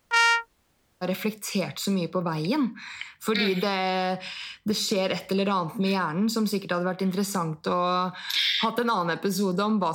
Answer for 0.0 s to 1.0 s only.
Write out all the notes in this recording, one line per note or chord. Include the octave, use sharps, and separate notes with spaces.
A#4